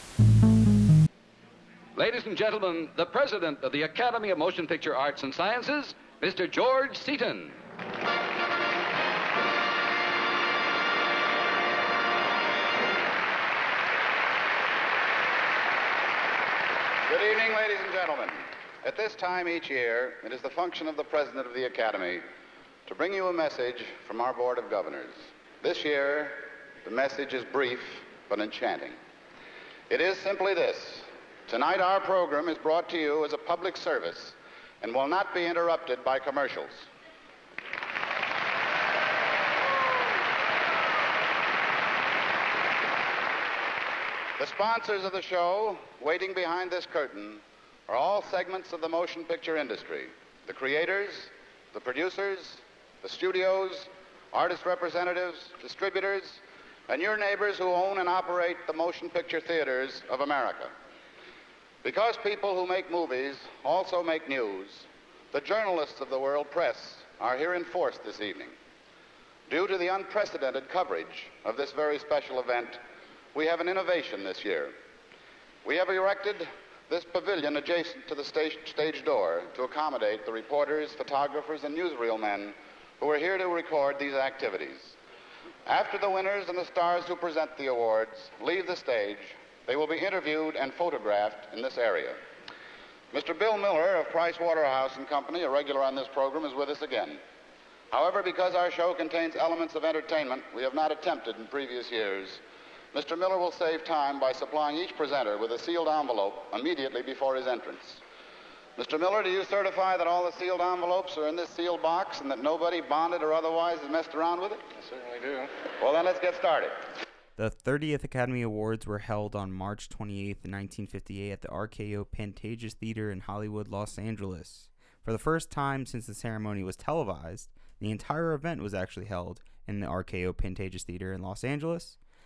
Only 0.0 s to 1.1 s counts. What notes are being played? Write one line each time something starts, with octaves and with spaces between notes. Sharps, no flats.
A1 A2 G#3
A3
G#3
D#3